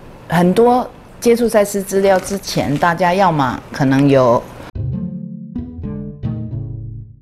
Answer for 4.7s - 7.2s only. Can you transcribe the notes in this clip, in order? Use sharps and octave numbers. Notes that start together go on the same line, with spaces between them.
D#2 G#2 C3
D3 F3 F#3 A3
E2 B3
F1 D3 G#3
E2 A#2 D#3 A3
F1 A2 C#3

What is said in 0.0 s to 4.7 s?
很多接触赛事资料之前，大家要么可能有。